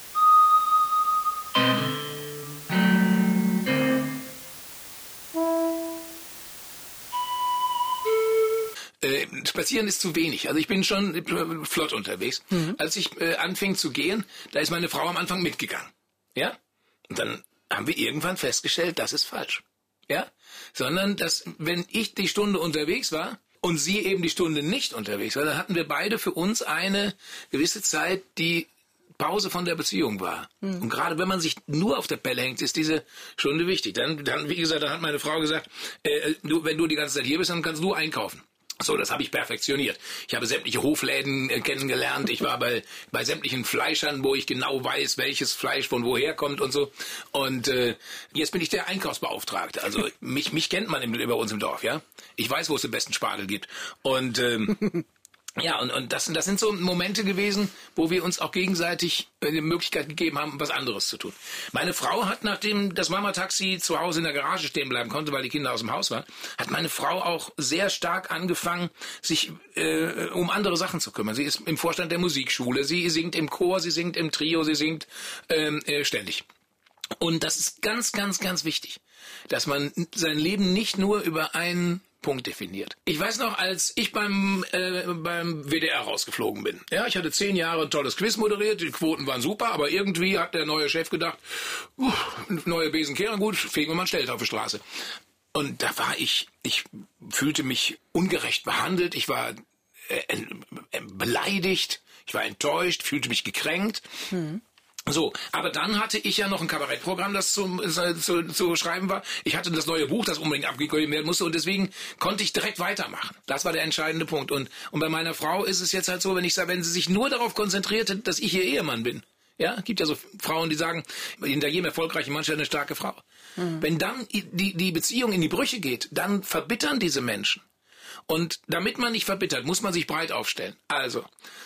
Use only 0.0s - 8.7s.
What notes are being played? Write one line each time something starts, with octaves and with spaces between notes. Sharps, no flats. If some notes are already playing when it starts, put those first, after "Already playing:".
D#6
B2 G#3 C4 B4 D#5 C6
D3
D#3 F#3 G3 A3
D2 D3 A#3 C4
E4
B5
A4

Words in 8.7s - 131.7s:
äh, spazieren ist zu wenig. Also ich bin schon flott unterwegs. Mhm. Als ich äh, anfing zu gehen, da ist meine Frau am Anfang mitgegangen. Ja? Und dann haben wir irgendwann festgestellt, das ist falsch. Ja? Sondern, dass, wenn ich die Stunde unterwegs war, und sie eben die Stunde nicht unterwegs war, dann hatten wir beide für uns eine gewisse Zeit, die Pause von der Beziehung war. Mhm. Und gerade wenn man sich nur auf der Pelle hängt, ist diese Stunde wichtig. Dann, dann wie gesagt, dann hat meine Frau gesagt, äh, du, wenn du die ganze Zeit hier bist, dann kannst du einkaufen. So, das habe ich perfektioniert. Ich habe sämtliche Hofläden äh, kennengelernt. Ich war bei, bei sämtlichen Fleischern, wo ich genau weiß, welches Fleisch von woher kommt und so. Und äh, jetzt bin ich der Einkaufsbeauftragte. Also mich, mich kennt man im, bei uns im Dorf, ja. Ich weiß, wo es den besten Spargel gibt. Und ähm, ja, und, und das, das sind so Momente gewesen, wo wir uns auch gegenseitig äh, die Möglichkeit gegeben haben, was anderes zu tun. Meine Frau hat, nachdem das Mama-Taxi zu Hause in der Garage stehen bleiben konnte, weil die Kinder aus dem Haus waren, hat meine Frau auch sehr stark angefangen, sich äh, um andere Sachen zu kümmern. Sie ist im Vorstand der Musikschule, sie singt im Chor, sie singt im Trio, sie singt ähm, äh, ständig. Und das ist ganz, ganz, ganz wichtig, dass man sein Leben nicht nur über einen Punkt definiert. Ich weiß noch, als ich beim, äh, beim WDR rausgeflogen bin. Ja, ich hatte zehn Jahre ein tolles Quiz moderiert, die Quoten waren super, aber irgendwie hat der neue Chef gedacht, uh, neue Besen kehren gut, fegen wir mal ein auf die Straße. Und da war ich, ich fühlte mich ungerecht behandelt, ich war äh, äh, beleidigt, ich war enttäuscht, fühlte mich gekränkt. Hm. So, aber dann hatte ich ja noch ein Kabarettprogramm, das zu, zu, zu schreiben war. Ich hatte das neue Buch, das unbedingt abgegeben werden musste und deswegen konnte ich direkt weitermachen. Das war der entscheidende Punkt. Und, und bei meiner Frau ist es jetzt halt so, wenn ich sage, wenn sie sich nur darauf konzentriert hätte, dass ich ihr Ehemann bin. Ja, gibt ja so Frauen, die sagen, hinter jedem erfolgreichen Mann steht eine starke Frau. Mhm. Wenn dann die, die Beziehung in die Brüche geht, dann verbittern diese Menschen. Und damit man nicht verbittert, muss man sich breit aufstellen. Also,